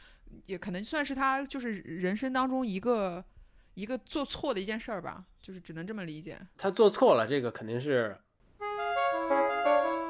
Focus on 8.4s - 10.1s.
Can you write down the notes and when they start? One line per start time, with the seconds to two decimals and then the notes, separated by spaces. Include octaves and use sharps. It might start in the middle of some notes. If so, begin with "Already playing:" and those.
8.61 G#4
8.79 F5
8.96 C#5
9.13 E4
9.30 C#4 G#4
9.49 F5
9.65 D4 C#5
9.83 E4